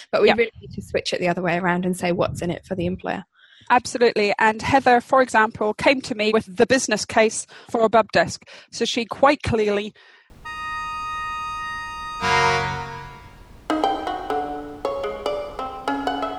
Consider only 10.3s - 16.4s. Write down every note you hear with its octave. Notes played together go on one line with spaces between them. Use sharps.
A#5 D#6
C#2 F#2 F#3 A#3 B5
D#4
G5
F#4
D3
C#5
G#3
D5
C4
C#4
F#5
E5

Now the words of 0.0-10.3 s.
But we yep. really need to switch it the other way around and say what's in it for the employer. Absolutely. And Heather, for example, came to me with the business case for a bub desk. So she quite clearly